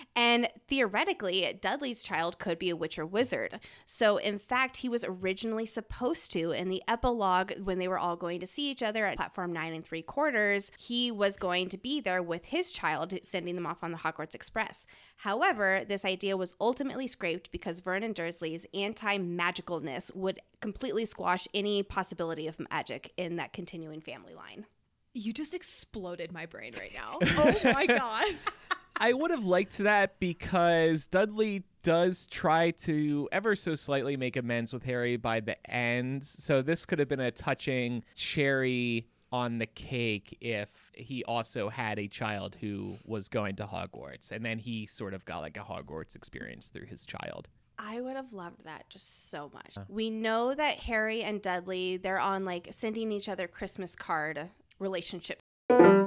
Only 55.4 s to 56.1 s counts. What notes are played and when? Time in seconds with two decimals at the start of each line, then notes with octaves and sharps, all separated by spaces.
55.70 B3
55.79 F3
55.84 G3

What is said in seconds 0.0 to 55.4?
and theoretically, Dudley's child could be a witch or wizard. So, in fact, he was originally supposed to, in the epilogue, when they were all going to see each other at platform nine and three quarters, he was going to be there with his child, sending them off on the Hogwarts Express. However, this idea was ultimately scraped because Vernon Dursley's anti magicalness would completely squash any possibility of magic in that continuing family line. You just exploded my brain right now. oh my God. I would have liked that because Dudley does try to ever so slightly make amends with Harry by the end. So this could have been a touching cherry on the cake if he also had a child who was going to Hogwarts and then he sort of got like a Hogwarts experience through his child. I would have loved that just so much. We know that Harry and Dudley, they're on like sending each other Christmas card relationship